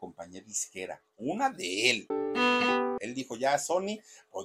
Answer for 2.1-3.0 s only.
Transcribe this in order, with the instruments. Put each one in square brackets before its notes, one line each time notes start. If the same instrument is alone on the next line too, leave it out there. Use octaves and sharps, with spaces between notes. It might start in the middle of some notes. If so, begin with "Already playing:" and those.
Already playing: [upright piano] D4 G4 A4
[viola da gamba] B3
[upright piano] G4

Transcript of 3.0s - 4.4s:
Él dijo, ya Sony, pues